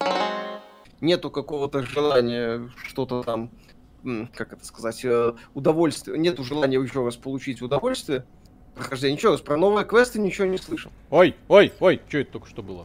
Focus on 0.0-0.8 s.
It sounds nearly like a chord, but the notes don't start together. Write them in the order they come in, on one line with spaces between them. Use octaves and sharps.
C#4 F#3 C4 F#4 G#3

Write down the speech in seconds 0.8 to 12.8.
нету какого-то желания что-то там, как это сказать, э, удовольствие, нету желания еще раз получить удовольствие, прохождение. Ничего, про новые квесты ничего не слышал. Ой, ой, ой, что это только что было?